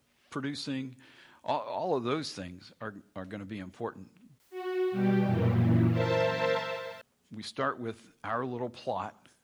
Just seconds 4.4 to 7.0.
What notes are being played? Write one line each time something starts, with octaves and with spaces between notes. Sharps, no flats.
F#4
B2 G3 G4
F#2 A#2 E3
A#4 C5 E5 A5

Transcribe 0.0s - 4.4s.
producing. All, all of those things are, are going to be important.